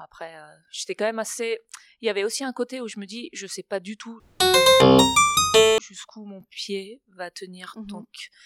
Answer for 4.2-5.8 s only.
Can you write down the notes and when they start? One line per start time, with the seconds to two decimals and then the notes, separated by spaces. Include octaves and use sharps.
4.40 F#4
4.54 C5
4.66 C5
4.80 C2
4.99 A#5
5.16 D6
5.37 D#6
5.54 A3